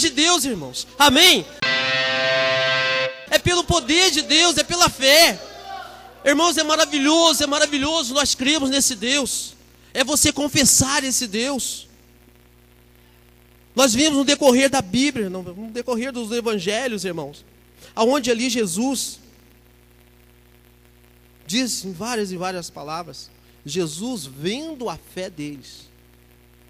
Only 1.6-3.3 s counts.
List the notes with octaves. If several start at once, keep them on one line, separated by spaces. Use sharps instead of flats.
C5 E5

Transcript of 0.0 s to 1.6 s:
de Deus, irmãos. Amém?